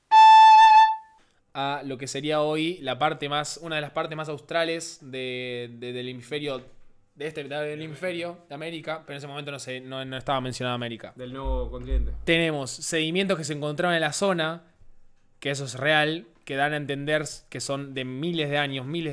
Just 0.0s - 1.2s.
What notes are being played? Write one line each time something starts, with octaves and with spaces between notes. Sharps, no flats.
A5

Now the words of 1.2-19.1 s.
a lo que sería hoy la parte más, una de las partes más australes de- de- del hemisferio de este del hemisferio de América, pero en ese momento no, se, no, no estaba mencionada América. Del nuevo continente. Tenemos sedimentos que se encontraban en la zona, que eso es real, que dan a entender que son de miles de años, miles